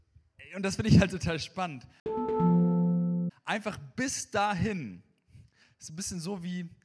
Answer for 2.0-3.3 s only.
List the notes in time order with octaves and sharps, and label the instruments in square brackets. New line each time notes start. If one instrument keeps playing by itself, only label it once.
[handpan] A4
B3
A4
F3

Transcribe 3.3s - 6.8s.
Einfach bis dahin, ist ein bisschen so wie,